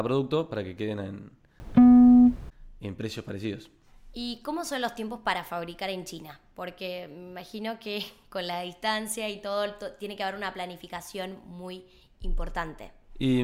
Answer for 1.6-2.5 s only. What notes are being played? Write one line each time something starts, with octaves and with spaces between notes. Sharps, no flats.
B3